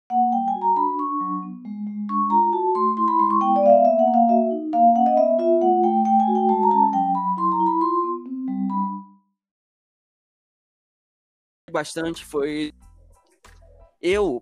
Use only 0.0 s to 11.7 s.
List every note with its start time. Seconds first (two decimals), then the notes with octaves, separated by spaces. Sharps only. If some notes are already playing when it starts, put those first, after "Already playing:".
0.10 A#3 F#5
0.32 G3 G5
0.48 G#5
0.55 F#4
0.62 A#5
0.76 D4 B5
0.99 D4 C#6
1.20 F#3
1.43 B3
1.65 G#3
1.87 G#3
2.09 D4 C#6
2.30 F4 A#5
2.53 F#4 A5
2.75 A3 C6
2.97 E4 C6
3.08 B5
3.19 G#3 C6
3.30 C#6
3.41 B3 G5
3.56 D5
3.63 B3 F5
3.70 E5
3.85 A#3 E5
3.99 F#5
4.07 A#3
4.14 F5
4.29 F#4 E5
4.51 D#4
4.73 A#3 F5
4.95 C#4 F#5
5.06 D#5
5.17 B3 E5
5.39 F4 E5
5.61 A3 F#5
5.83 A3 G5
6.05 A3 G5
6.20 G#5
6.27 F#4
6.35 G5
6.49 G#3 A5
6.63 A#5
6.71 C#4 A5
6.93 F#3 G5
7.15 F#3 B5
7.37 E4 C6
7.52 A#5
7.60 E4
7.66 B5
7.81 F4 C6
8.03 B3
8.26 C4
8.48 G3
8.70 D4 B5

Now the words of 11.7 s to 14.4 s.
bastante foi eu,